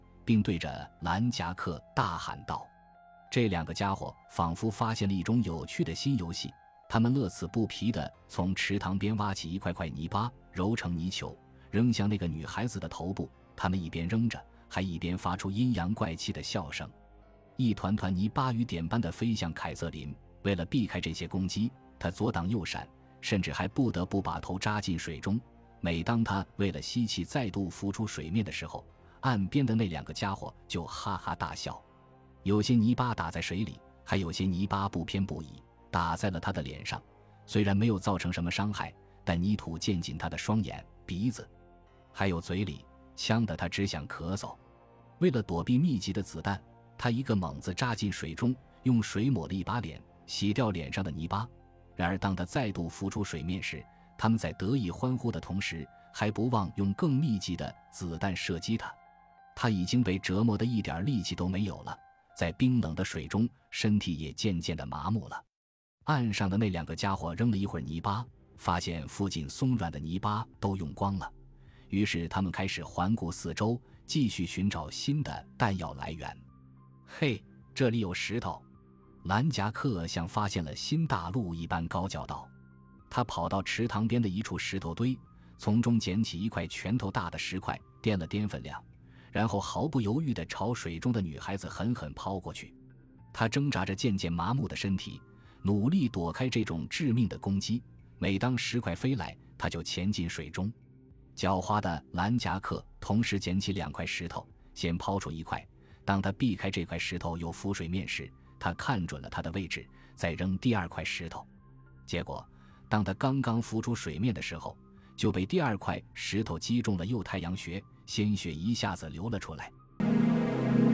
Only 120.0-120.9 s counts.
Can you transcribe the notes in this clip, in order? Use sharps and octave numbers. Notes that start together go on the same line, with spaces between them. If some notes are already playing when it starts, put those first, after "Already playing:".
Already playing: C3 E3 G#3 A#3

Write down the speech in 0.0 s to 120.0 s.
并对着蓝夹克大喊道：“这两个家伙仿佛发现了一种有趣的新游戏。”他们乐此不疲地从池塘边挖起一块块泥巴，揉成泥球，扔向那个女孩子的头部。他们一边扔着，还一边发出阴阳怪气的笑声。一团团泥巴雨点般的飞向凯瑟琳。为了避开这些攻击，他左挡右闪，甚至还不得不把头扎进水中。每当他为了吸气再度浮出水面的时候，岸边的那两个家伙就哈哈大笑。有些泥巴打在水里，还有些泥巴不偏不倚。打在了他的脸上，虽然没有造成什么伤害，但泥土溅进他的双眼、鼻子，还有嘴里，呛得他只想咳嗽。为了躲避密集的子弹，他一个猛子扎进水中，用水抹了一把脸，洗掉脸上的泥巴。然而，当他再度浮出水面时，他们在得意欢呼的同时，还不忘用更密集的子弹射击他。他已经被折磨得一点力气都没有了，在冰冷的水中，身体也渐渐的麻木了。岸上的那两个家伙扔了一会儿泥巴，发现附近松软的泥巴都用光了，于是他们开始环顾四周，继续寻找新的弹药来源。嘿，这里有石头！兰夹克像发现了新大陆一般高叫道。他跑到池塘边的一处石头堆，从中捡起一块拳头大的石块，掂了掂分量，然后毫不犹豫地朝水中的女孩子狠狠抛过去。他挣扎着渐渐麻木的身体。努力躲开这种致命的攻击。每当石块飞来，他就潜进水中。狡猾的蓝夹克同时捡起两块石头，先抛出一块。当他避开这块石头又浮水面时，他看准了它的位置，再扔第二块石头。结果，当他刚刚浮出水面的时候，就被第二块石头击中了右太阳穴，鲜血一下子流了出来。